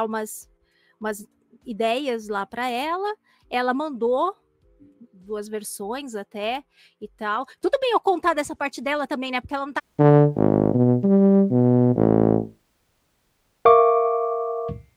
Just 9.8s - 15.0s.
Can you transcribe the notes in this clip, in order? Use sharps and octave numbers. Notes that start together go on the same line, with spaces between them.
D3
G#1
B2
G3
B2
A1
A#4 E5 F5 C#6 D6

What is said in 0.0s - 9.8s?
umas, umas ideias lá para ela. Ela mandou duas versões até e tal. Tudo bem eu contar dessa parte dela também, né? Porque ela não tá